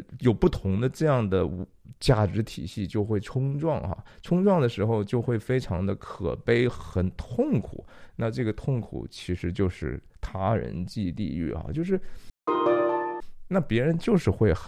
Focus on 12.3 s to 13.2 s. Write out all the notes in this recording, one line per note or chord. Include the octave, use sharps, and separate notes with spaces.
D#4 F4 G4 A#4 C6 D#6
F4 D5 D6 D#6
A5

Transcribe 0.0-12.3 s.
有不同的这样的价值体系就会冲撞哈，冲撞的时候就会非常的可悲，很痛苦。那这个痛苦其实就是他人即地狱啊，就是。